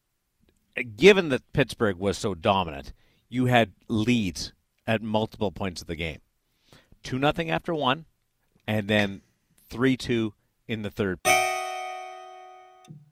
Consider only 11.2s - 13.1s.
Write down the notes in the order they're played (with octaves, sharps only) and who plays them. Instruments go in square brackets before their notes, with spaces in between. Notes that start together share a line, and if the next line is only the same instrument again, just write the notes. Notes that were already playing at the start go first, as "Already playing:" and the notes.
[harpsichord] F#4 D#5 E5 F#5 G5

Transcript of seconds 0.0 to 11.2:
given that Pittsburgh was so dominant, you had leads at multiple points of the game two nothing after one, and then three two in the third